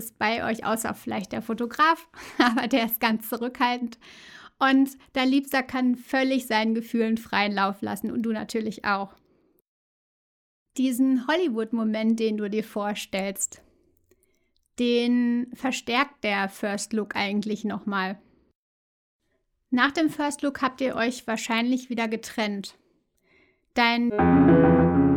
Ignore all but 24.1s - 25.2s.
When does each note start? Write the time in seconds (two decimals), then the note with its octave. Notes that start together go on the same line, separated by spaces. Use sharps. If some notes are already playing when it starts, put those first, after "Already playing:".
Already playing: G#3
24.19 F2
24.33 C#3
24.48 E3
24.63 F2
24.78 F2
24.95 C#3